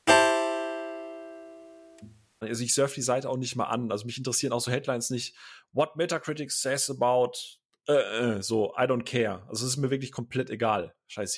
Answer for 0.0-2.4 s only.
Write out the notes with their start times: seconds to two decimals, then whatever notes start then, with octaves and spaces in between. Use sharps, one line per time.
0.08 E4 G4 C5 A5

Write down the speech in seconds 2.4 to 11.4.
nicht. Also ich surfe die Seite auch nicht mal an. Also mich interessieren auch so Headlines nicht. What Metacritic says about äh, äh, so, I don't care. Also es ist mir wirklich komplett egal. Scheiße, ich